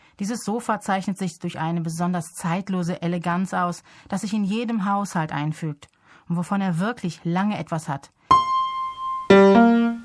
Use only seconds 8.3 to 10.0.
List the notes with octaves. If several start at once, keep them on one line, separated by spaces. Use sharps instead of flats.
C6
G3
A#3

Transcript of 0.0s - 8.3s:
Dieses Sofa zeichnet sich durch eine besonders zeitlose Eleganz aus, das sich in jedem Haushalt einfügt und wovon er wirklich lange etwas hat.